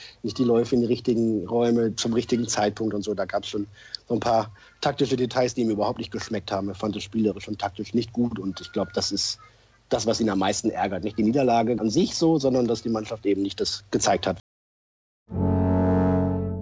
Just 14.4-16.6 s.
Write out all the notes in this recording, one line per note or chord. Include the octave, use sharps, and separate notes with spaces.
F#1 F#2 A3